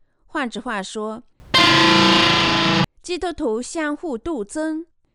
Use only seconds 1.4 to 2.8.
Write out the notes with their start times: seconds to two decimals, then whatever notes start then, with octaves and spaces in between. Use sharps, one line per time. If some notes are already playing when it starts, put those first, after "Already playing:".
1.54 E3 C5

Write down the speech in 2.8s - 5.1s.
基督徒相互斗争。